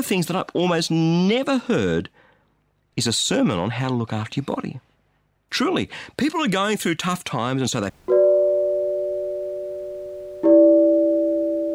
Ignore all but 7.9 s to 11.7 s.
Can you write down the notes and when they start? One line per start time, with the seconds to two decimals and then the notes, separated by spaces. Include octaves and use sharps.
8.08 F#4 B4 D5
10.43 E4 G4 D5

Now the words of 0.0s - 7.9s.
things that I've almost never heard is a sermon on how to look after your body. Truly, people are going through tough times, and so they